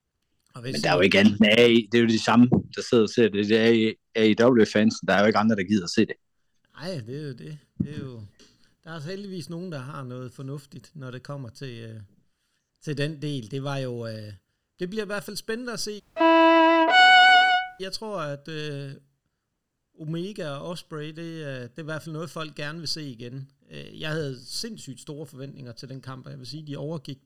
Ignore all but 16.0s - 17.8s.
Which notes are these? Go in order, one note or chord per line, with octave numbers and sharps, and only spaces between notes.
E4
F#5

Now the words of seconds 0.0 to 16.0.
og hvis, Men der er jo ikke andet AI. Det er jo de samme, der sidder og ser det. Det er AEW-fans. Der er jo ikke andre, der gider at se det. Nej, det er jo det. det er jo, der er heldigvis nogen, der har noget fornuftigt, når det kommer til, øh, til den del. Det var jo... Øh, det bliver i hvert fald spændende at se.